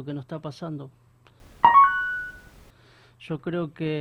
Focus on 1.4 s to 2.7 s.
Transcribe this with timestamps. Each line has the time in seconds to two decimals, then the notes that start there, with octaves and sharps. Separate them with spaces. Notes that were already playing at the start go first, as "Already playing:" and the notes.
1.65 A#5
1.74 C#6
1.84 F#6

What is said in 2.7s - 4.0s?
Yo creo que